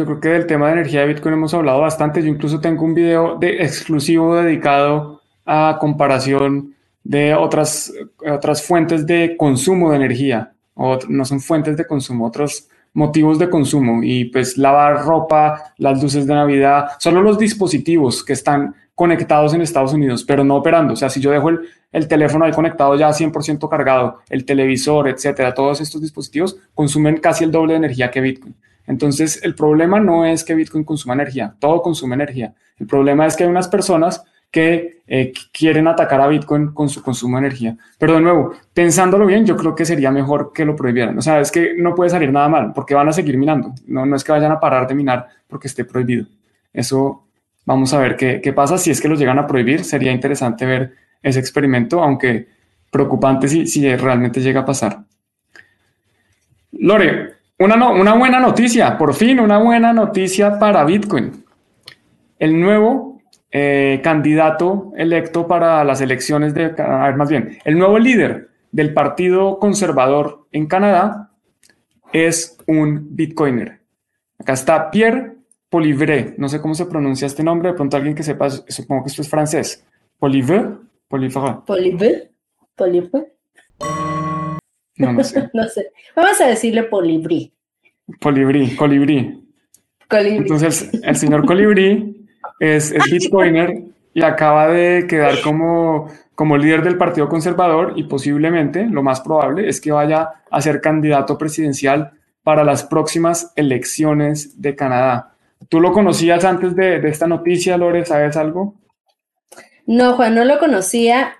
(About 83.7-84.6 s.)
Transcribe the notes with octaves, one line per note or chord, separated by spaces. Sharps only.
F2 D#3 D5 C#6 B6